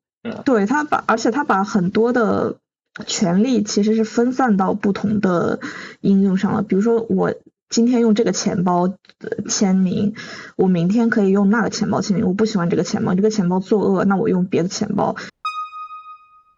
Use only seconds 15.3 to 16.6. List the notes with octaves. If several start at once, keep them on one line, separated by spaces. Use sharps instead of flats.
D#6